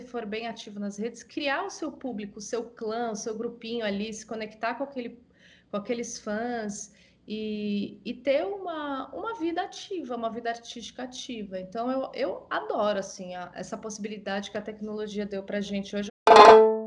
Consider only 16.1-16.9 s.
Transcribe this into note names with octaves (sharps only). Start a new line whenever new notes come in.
A3
G#3
A3